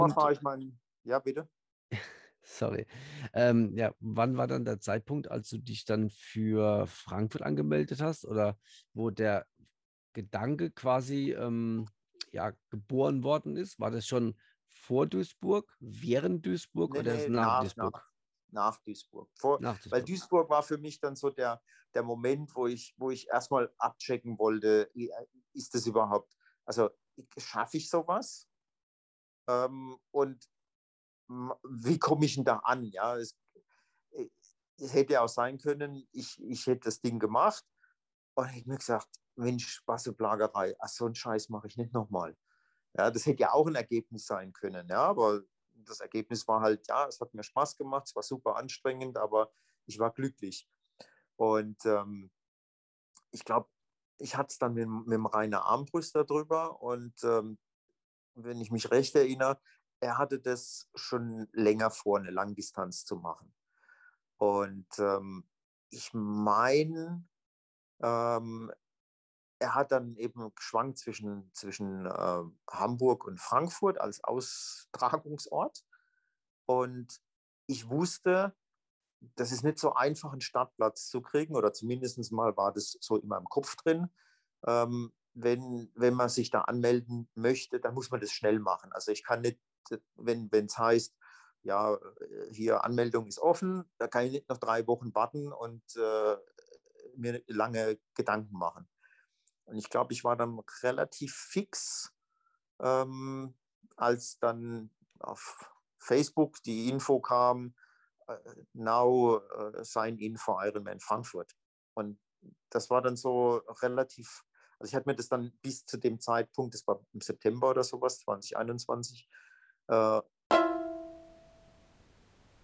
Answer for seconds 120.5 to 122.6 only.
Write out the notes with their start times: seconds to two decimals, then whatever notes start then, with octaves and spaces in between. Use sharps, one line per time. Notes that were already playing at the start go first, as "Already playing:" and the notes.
120.51 E4 F4 E5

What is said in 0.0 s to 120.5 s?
Sommer fahre ich meinen, ja, bitte. Sorry. Ähm, ja, wann war dann der Zeitpunkt, als du dich dann für Frankfurt angemeldet hast oder wo der Gedanke quasi ähm, ja, geboren worden ist? War das schon vor Duisburg, während Duisburg nee, oder nee, nach, nach, Duisburg? Nach, nach Duisburg. Vor, nach Duisburg. Weil Duisburg war für mich dann so der, der Moment, wo ich, wo ich erstmal abchecken wollte, ist das überhaupt, also schaffe ich sowas? Ähm, und wie komme ich denn da an? Ja, es, es hätte auch sein können, ich, ich hätte das Ding gemacht und hätte mir gesagt, Mensch, Spaß und Plagerei, ach, so einen Scheiß mache ich nicht nochmal. Ja, das hätte ja auch ein Ergebnis sein können, ja, aber das Ergebnis war halt, ja, es hat mir Spaß gemacht, es war super anstrengend, aber ich war glücklich. Und ähm, ich glaube, ich hatte es dann mit, mit dem Rainer Armbrüster drüber und ähm, wenn ich mich recht erinnere, er hatte das schon länger vor, eine Langdistanz zu machen. Und ähm, ich meine, ähm, er hat dann eben geschwankt zwischen, zwischen äh, Hamburg und Frankfurt als Austragungsort. Und ich wusste, das ist nicht so einfach, einen Startplatz zu kriegen, oder zumindest mal war das so in meinem Kopf drin. Ähm, wenn, wenn man sich da anmelden möchte, dann muss man das schnell machen. Also ich kann nicht, wenn es heißt, ja, hier Anmeldung ist offen, da kann ich nicht noch drei Wochen warten und äh, mir lange Gedanken machen. Und ich glaube, ich war dann relativ fix, ähm, als dann auf Facebook die Info kam, äh, now uh, sign in for Ironman Frankfurt. Und das war dann so relativ, also ich hatte mir das dann bis zu dem Zeitpunkt, das war im September oder sowas, 2021, äh,